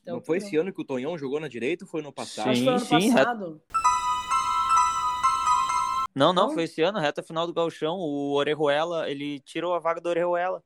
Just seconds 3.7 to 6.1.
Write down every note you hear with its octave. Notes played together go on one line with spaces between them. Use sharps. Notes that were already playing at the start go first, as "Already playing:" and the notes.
E6
B5 D#6
C6 E6
E6
B5 D#6
C6 E6
B5 D#6
C6 E6